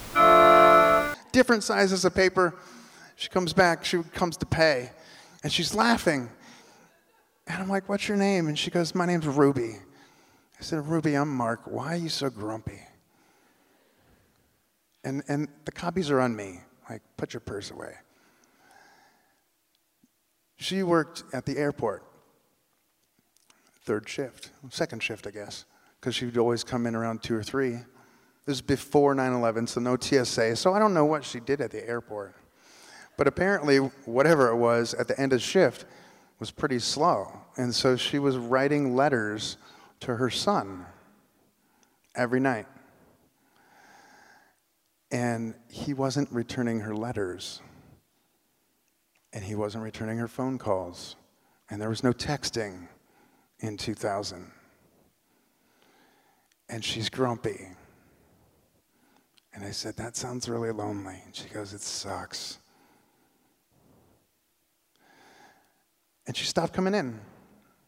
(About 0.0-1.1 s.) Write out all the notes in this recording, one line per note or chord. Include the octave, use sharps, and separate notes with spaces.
F3 A3 D4 F4 E6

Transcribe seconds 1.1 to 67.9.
different sizes of paper. She comes back, she comes to pay, and she's laughing. And I'm like, What's your name? And she goes, My name's Ruby. I said, Ruby, I'm Mark. Why are you so grumpy? And, and the copies are on me. Like, put your purse away. She worked at the airport, third shift, second shift, I guess, because she would always come in around two or three. This was before 9 11, so no TSA. So I don't know what she did at the airport. But apparently, whatever it was at the end of shift was pretty slow. And so she was writing letters to her son every night. And he wasn't returning her letters. And he wasn't returning her phone calls. And there was no texting in 2000. And she's grumpy. And I said, That sounds really lonely. And she goes, It sucks. And she stopped coming in.